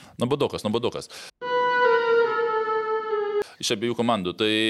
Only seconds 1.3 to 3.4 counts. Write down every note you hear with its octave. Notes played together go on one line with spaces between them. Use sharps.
B4
A#4
A4
G#4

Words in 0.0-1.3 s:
nuobodokas, nuobodokas